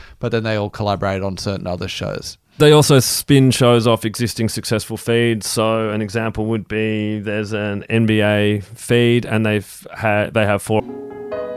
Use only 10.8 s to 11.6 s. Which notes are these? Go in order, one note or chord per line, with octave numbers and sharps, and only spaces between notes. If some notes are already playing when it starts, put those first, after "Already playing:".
Already playing: B2 A#3 C#4 F#4
G#4
G#4
B4 D#5